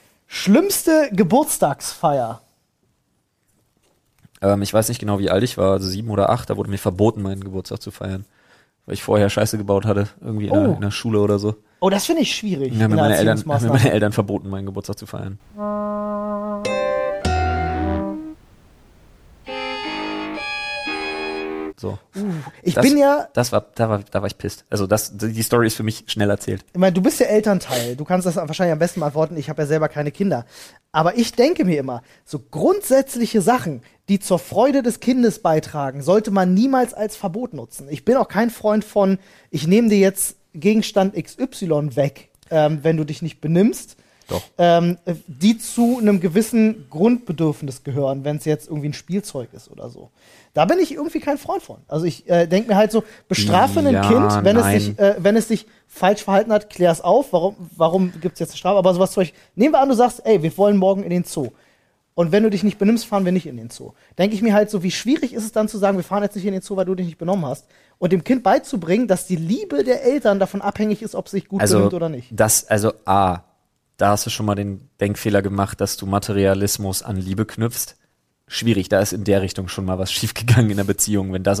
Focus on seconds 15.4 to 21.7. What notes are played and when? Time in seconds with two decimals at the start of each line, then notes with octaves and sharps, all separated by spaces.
15.53 G#3
16.65 G4 C5 D5
17.25 E2 F#4 F5 F#5
17.77 G3 D#4
19.48 C4 G#4 A5
19.85 D#3 G#3
20.37 D5 G#5
20.87 D#4 G4